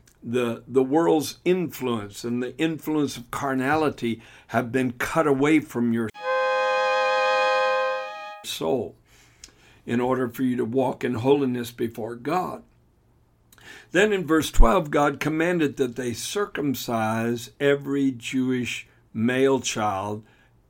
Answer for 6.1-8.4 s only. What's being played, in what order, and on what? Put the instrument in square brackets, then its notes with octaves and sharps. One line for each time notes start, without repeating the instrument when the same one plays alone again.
[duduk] C5 [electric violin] D#5 G#5